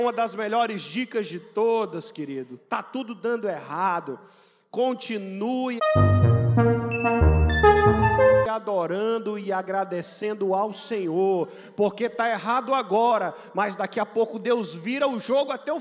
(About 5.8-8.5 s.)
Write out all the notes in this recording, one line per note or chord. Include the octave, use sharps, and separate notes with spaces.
D#5
G1
A#2
A#3
E7
A#3
D#2
A6
G#4
A2
A5
C5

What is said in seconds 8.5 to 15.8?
adorando e agradecendo ao Senhor, porque está errado agora, mas daqui a pouco Deus vira o jogo a teu